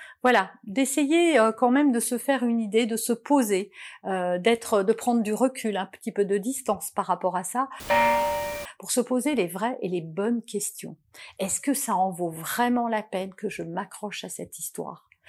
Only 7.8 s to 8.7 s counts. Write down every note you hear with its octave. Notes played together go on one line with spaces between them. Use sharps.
D5 G5 A#5